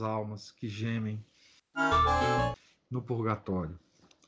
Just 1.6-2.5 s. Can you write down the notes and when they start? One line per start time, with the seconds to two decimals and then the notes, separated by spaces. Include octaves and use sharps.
1.77 D#3 C#4 E4 F6
1.92 D#1 A4 D6
2.06 C4 D4 G#5
2.21 B2 A4
2.38 A#1 C#5 D5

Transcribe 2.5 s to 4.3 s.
no purgatório.